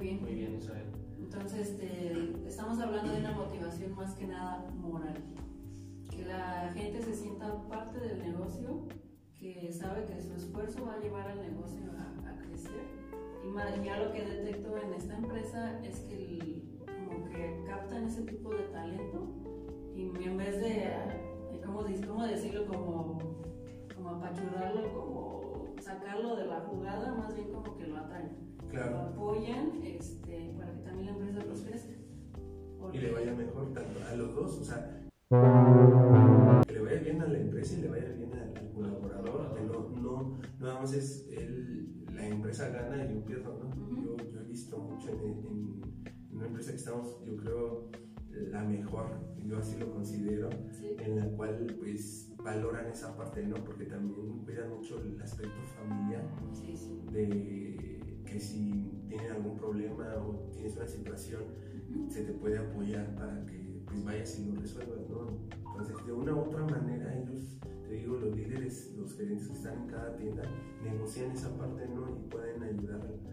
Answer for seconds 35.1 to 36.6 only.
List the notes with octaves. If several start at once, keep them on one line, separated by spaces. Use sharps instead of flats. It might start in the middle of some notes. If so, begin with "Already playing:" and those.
B2
C3
B2
C3
B2
A2
B2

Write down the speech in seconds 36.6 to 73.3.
que le vaya bien a la empresa y le vaya bien al, colaborador, que no, no, no nada más es el, la empresa gana y yo pierdo, ¿no? Yo, yo he visto mucho en, en- en una empresa que estamos, yo creo, la mejor, yo así lo considero, Sí. en la cual pues valoran esa parte, ¿no? Porque también cuidan mucho el aspecto familiar Sí, sí. de que si tienen algún problema o tienes una situación, se te puede apoyar para que y lo resuelvas, ¿no? Entonces, de una u otra manera, ellos, te digo, los líderes, los gerentes que están en cada tienda, negocian esa parte, ¿no? Y pueden ayudar